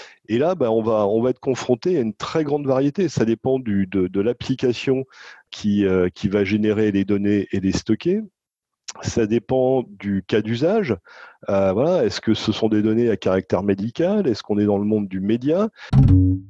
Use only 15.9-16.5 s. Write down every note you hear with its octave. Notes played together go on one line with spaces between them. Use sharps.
C#3
C4
A2
F#2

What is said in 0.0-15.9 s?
Et là, ben, on, va, être confronté à une très grande variété. Ça dépend de, l'application euh, qui va générer les données et les stocker. Ça dépend du cas d'usage. Euh, voilà, est-ce que ce sont des données à caractère médical? Est-ce qu'on est dans le monde du média?